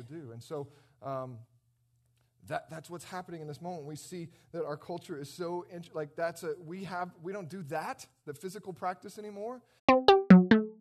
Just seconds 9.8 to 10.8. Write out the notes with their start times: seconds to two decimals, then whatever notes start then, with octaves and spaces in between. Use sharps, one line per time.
9.89 C4
10.08 G4
10.30 F#3
10.51 A3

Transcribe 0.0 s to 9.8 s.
to do. And so um, that, that's what's happening in this moment. We see that our culture is so, int- like that's a, we have, we don't do that, the physical practice anymore,